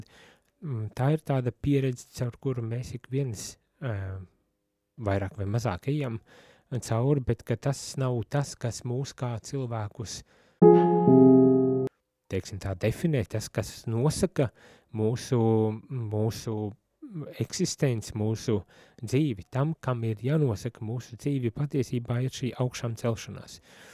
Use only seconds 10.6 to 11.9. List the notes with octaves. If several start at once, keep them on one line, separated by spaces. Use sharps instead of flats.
F3 G#4
C3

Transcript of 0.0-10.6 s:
um, tā ir tāda pieredze, caur kuru mēs ik viens vairāk vai mazāk ejam cauri, bet tas nav tas, kas mūs kā cilvēkus,